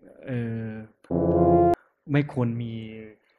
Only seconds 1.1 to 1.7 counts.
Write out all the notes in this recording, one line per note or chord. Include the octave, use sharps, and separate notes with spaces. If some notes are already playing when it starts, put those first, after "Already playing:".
Already playing: F2 C#3 E3
F4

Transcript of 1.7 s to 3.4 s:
ไม่ควรมี